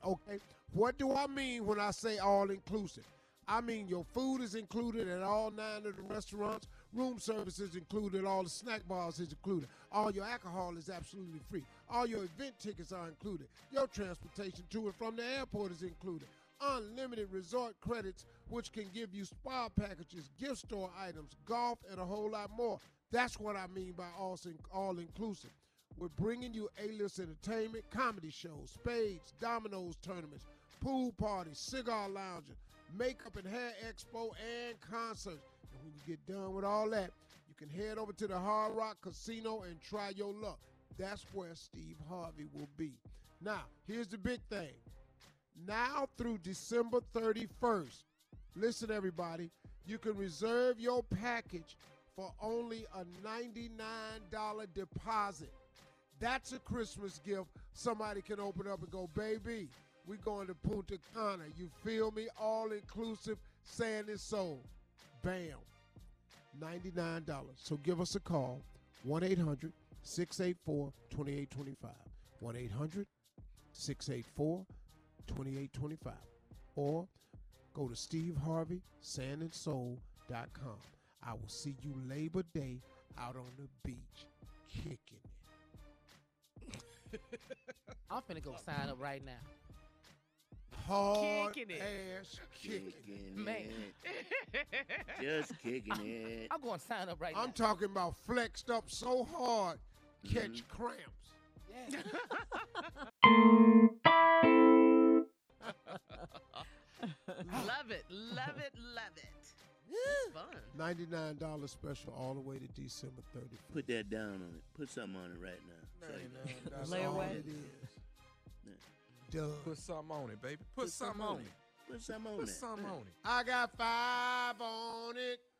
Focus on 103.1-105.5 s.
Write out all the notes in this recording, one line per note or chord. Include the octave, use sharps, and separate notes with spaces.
A3 A#3 C6
E4 E5 B5 D6
C4 E4 A4